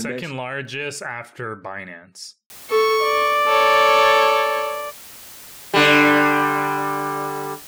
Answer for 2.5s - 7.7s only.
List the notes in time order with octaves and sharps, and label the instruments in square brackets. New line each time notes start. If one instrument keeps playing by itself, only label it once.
[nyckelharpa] A4 [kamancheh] C#6
[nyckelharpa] D5
[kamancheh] A4 C#5
[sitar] D3 G3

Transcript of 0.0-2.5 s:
Second largest after Binance